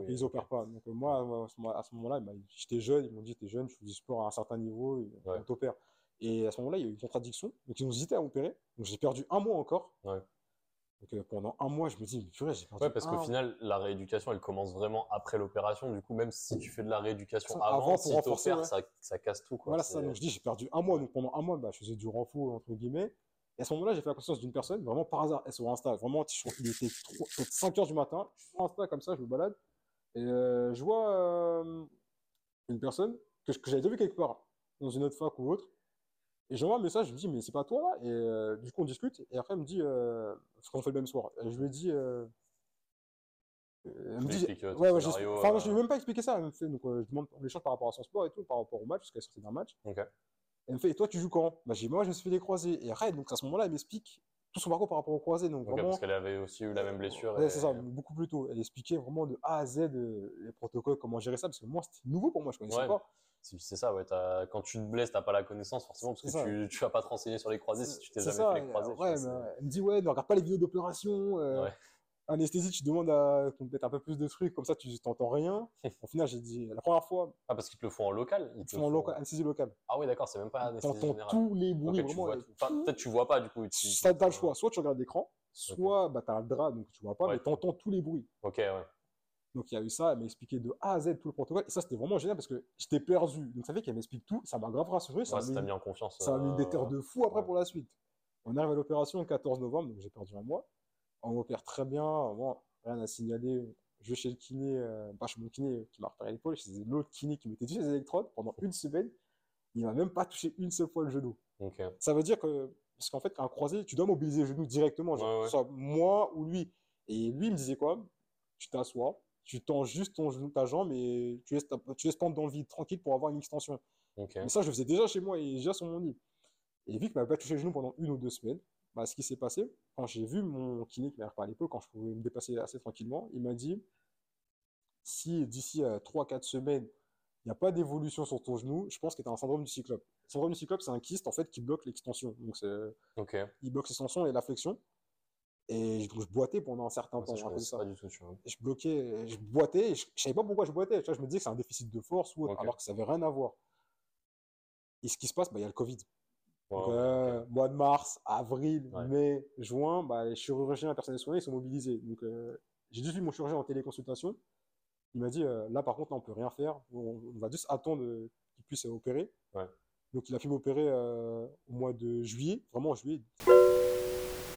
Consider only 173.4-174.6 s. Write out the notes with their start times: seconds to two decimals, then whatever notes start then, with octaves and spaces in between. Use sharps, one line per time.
173.47 F#4 B4 D5